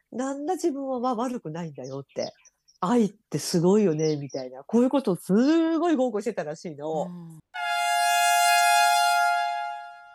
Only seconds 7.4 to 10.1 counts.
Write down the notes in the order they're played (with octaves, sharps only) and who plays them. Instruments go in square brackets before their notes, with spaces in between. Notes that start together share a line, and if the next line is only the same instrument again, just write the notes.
[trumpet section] F5 G#5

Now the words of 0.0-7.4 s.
なんだ自分は悪くないんだよって。愛ってすごいよね、みたいな。こういうことをすごい豪語してたらしいの。